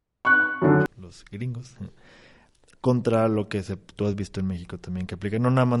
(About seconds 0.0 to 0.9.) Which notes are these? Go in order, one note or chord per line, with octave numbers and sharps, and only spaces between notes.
C#6 F#6
F#2 D3